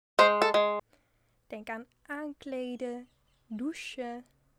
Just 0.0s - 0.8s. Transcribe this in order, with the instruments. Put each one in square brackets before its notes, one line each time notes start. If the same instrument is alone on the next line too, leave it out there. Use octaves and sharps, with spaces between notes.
[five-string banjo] G#3 C5
A4
G#3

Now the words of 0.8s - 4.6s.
Denk aan aankleden, douchen,